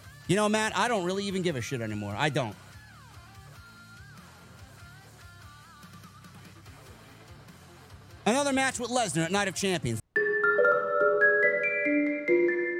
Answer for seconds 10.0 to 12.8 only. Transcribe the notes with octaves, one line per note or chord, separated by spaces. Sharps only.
G#4 A6
F6
B4 D5
F6
E6
G#4 F6
G#6
B4 D5 B6
D7
D4 C7
C7
F4 B4 C7
A6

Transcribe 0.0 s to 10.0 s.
You know, Matt, I don't really even give a shit anymore. I don't. Another match with Lesnar at Night of Champions.